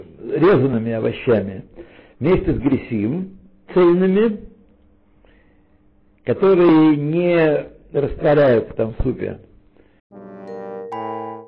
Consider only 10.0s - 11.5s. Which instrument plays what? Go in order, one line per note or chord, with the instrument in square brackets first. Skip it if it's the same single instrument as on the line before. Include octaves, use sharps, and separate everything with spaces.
[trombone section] B1 G2 G3
[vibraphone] A#4
[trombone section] A2 [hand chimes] G5 G#5 B5